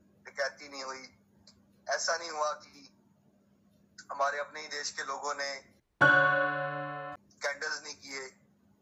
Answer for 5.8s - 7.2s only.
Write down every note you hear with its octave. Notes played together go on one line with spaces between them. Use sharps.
D3 C#5 C#6 F#6 G6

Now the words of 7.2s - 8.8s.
कैंडल्स नहीं किए